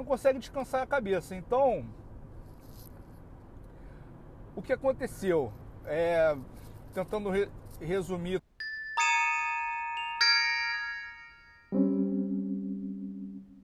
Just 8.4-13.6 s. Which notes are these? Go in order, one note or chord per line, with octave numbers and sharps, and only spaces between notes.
A6
A#5 D#6 G#6 C#7 D#7 E7
F7
F6 G#6 A#6 C#7 D7
G3 C4 C#4